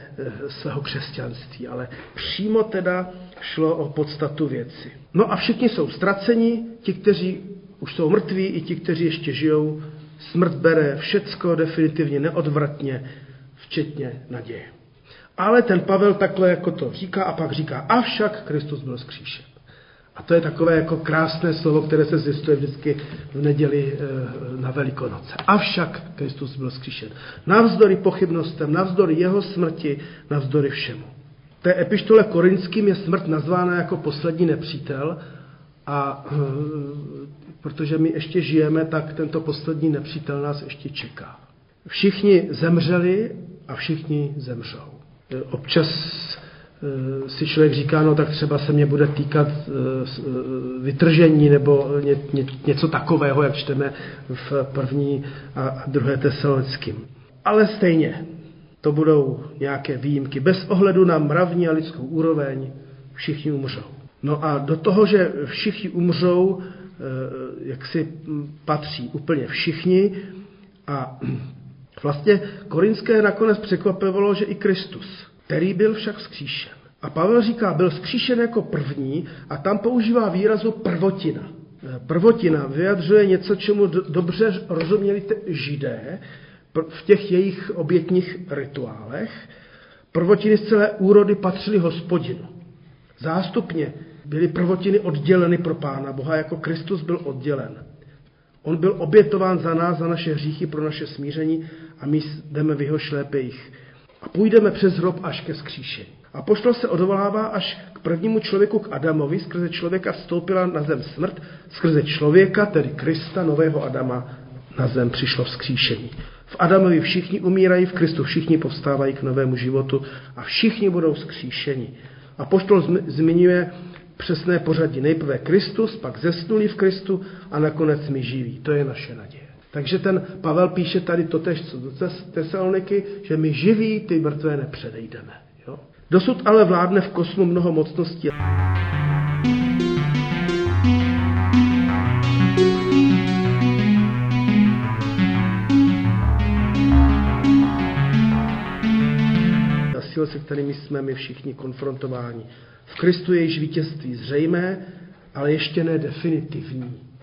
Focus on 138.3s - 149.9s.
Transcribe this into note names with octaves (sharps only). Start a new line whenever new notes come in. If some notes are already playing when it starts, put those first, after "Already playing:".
Already playing: D3
F#2
F#2
F3
D3
F#2
D3
B3
F3
F4
D3
B3
F3
F4
F#2
B3
F3
F#2
F#2
B3
F3
F#2
B2
C#4
F#3
F#4
B2
C#4
F#3
F#4
B2
B3
G#3
B2
B2
B3
G#3
B2
A2
C#4
F#3
A2
A2
C#4
F#3
A2
C#2
G#3
B2
C#4
C#2
G#3
B2
C#4
C#2
F#3
C#3
A3
C#2
F#3
C#3
A3
D3
A3
F3
D3
D3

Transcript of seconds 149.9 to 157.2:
a sil, se kterými jsme my všichni konfrontováni. V Kristu je již vítězství zřejmé, ale ještě ne definitivní